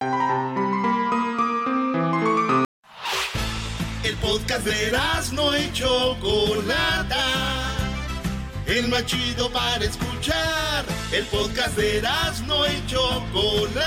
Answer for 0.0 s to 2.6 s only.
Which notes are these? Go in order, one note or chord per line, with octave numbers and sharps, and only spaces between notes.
C3 G5
B5
A#5
C3 A5
G3 B5
C6
A#3 B5
A#3 D#6
A#3 D6
C4
E3
C6
A3 C#6
D6
C3 D#6